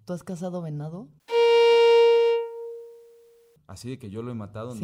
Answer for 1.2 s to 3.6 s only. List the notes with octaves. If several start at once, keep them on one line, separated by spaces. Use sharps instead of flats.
A#4